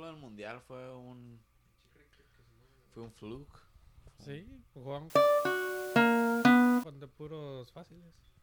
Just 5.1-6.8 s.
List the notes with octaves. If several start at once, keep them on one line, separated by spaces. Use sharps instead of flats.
D5
F#4
A#3
B3